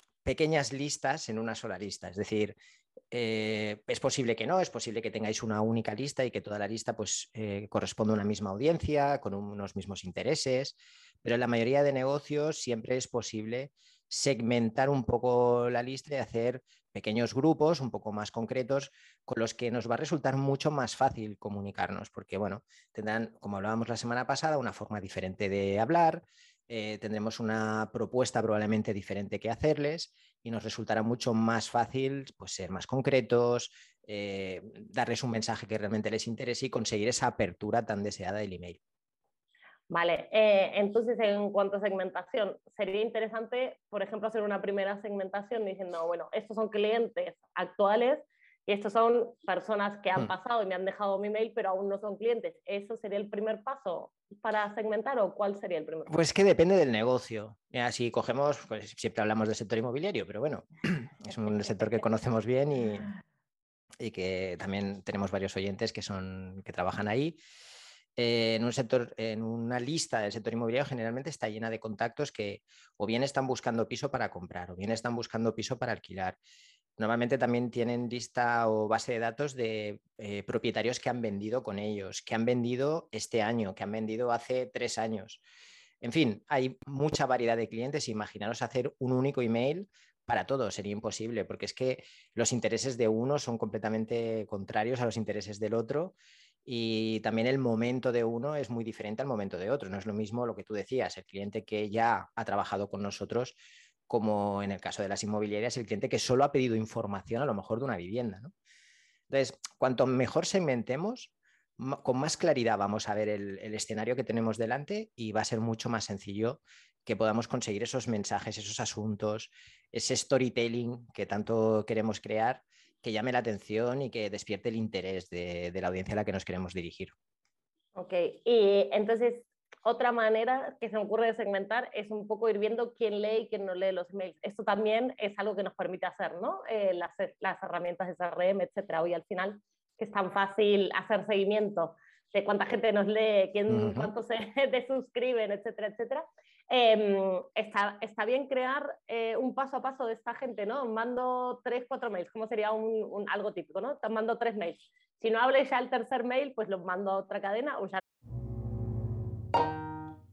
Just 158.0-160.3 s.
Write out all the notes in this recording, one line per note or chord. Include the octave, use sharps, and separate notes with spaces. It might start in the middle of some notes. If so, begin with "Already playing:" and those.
F#1 B1 A2
D#3 A#5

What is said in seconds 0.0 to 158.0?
pequeñas listas en una sola lista. Es decir, es posible que no, es posible que tengáis una única lista y que toda la lista pues, corresponda a una misma audiencia, con unos mismos intereses, pero en la mayoría de negocios siempre es posible segmentar un poco la lista y hacer pequeños grupos un poco más concretos con los que nos va a resultar mucho más fácil comunicarnos, porque bueno, tendrán, como hablábamos la semana pasada, una forma diferente de hablar, eh, tendremos una propuesta probablemente diferente que hacerles y nos resultará mucho más fácil pues, ser más concretos, eh, darles un mensaje que realmente les interese y conseguir esa apertura tan deseada del email. Vale, eh, entonces en cuanto a segmentación, sería interesante, por ejemplo, hacer una primera segmentación diciendo, bueno, estos son clientes actuales y estos son personas que han hmm. pasado y me han dejado mi mail, pero aún no son clientes. ¿Eso sería el primer paso para segmentar o cuál sería el primer paso? Pues que depende del negocio. Si cogemos, pues siempre hablamos del sector inmobiliario, pero bueno, es un sector que conocemos bien y, y que también tenemos varios oyentes que, son, que trabajan ahí. Eh, en un sector, en una lista del sector inmobiliario generalmente está llena de contactos que o bien están buscando piso para comprar o bien están buscando piso para alquilar. Normalmente también tienen lista o base de datos de eh, propietarios que han vendido con ellos, que han vendido este año, que han vendido hace tres años. En fin, hay mucha variedad de clientes. Imaginaros hacer un único email para todos, sería imposible, porque es que los intereses de uno son completamente contrarios a los intereses del otro y también el momento de uno es muy diferente al momento de otro. No es lo mismo lo que tú decías, el cliente que ya ha trabajado con nosotros, como en el caso de las inmobiliarias, el cliente que solo ha pedido información a lo mejor de una vivienda. Entonces, cuanto mejor segmentemos, con más claridad vamos a ver el, escenario que tenemos delante y va a ser mucho más sencillo que podamos conseguir esos mensajes, esos asuntos, ese storytelling que tanto queremos crear, que llame la atención y que despierte el interés de, la audiencia a la que nos queremos dirigir. Ok, y entonces otra manera que se me ocurre de segmentar es un poco ir viendo quién lee y quién no lee los emails. Esto también es algo que nos permite hacer, ¿no? Eh, las, herramientas de CRM, etcétera. Hoy al final que es tan fácil hacer seguimiento de cuánta gente nos lee, quién, cuántos se desuscriben, etcétera, etcétera. Em, está, está, bien crear eh, un paso a paso de esta gente, ¿no? Mando tres, cuatro mails, ¿cómo sería un, algo típico, ¿no? Te mando tres mails. Si no hables ya el tercer mail, pues lo mando a otra cadena o ya